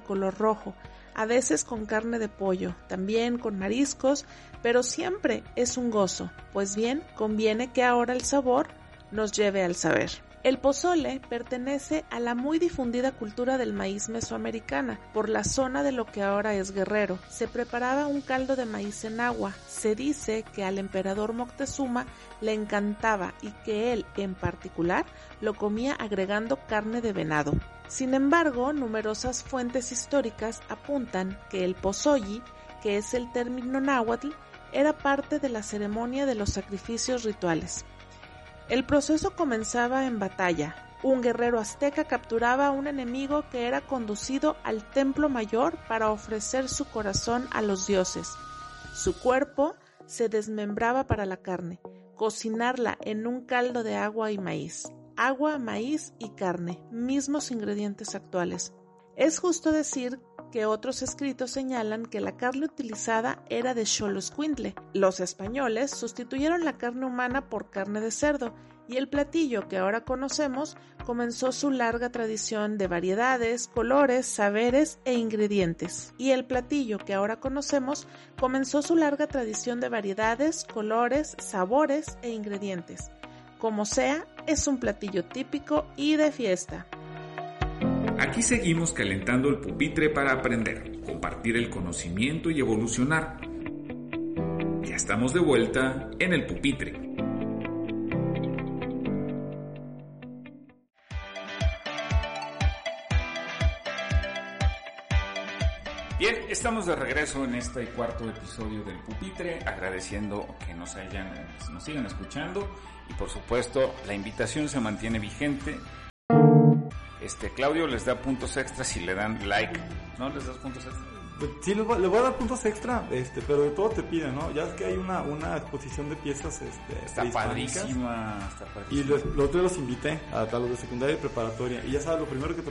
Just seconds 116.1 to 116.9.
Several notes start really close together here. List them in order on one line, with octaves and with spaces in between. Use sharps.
A#3 D#3 D3